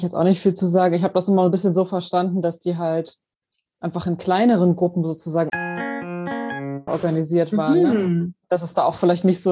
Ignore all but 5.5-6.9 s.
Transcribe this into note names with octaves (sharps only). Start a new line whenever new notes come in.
F3 G#5
A#3 C#4
F3
A#3 C#4
C#3 G#5